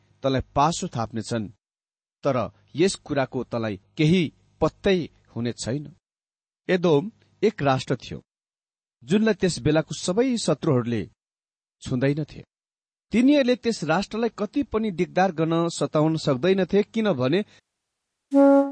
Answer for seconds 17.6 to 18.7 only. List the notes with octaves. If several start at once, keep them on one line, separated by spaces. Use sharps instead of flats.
C#4